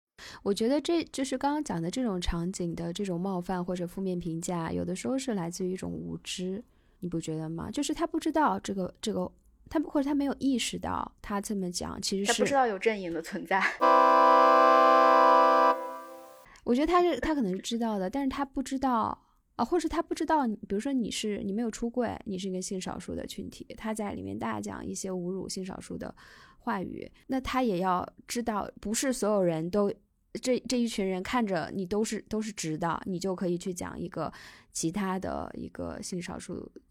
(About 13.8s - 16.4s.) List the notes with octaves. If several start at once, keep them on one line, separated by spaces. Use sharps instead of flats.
C4 E4 B4 C5 D5